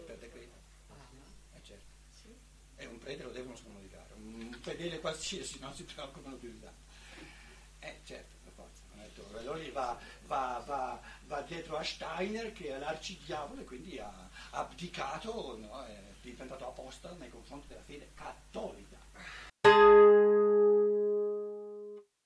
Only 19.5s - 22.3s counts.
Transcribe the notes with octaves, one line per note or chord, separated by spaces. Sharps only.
G#3 G#4 A5